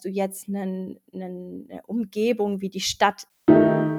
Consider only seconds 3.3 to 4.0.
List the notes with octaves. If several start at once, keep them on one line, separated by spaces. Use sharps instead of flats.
D#3 A3 D#4 G4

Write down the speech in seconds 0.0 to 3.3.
du jetzt einen, einen, eine Umgebung wie die Stadt